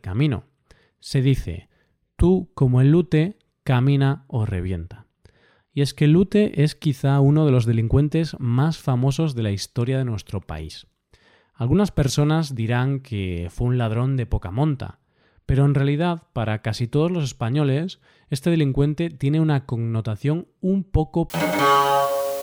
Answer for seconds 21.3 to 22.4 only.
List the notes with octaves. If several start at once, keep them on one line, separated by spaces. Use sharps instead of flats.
E2
G2
F2
G2
C#3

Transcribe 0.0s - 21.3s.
camino se dice, tú como el lute, camina o revienta. Y es que lute es quizá uno de los delincuentes más famosos de la historia de nuestro país. Algunas personas dirán que fue un ladrón de poca monta, pero en realidad para casi todos los españoles este delincuente tiene una connotación un poco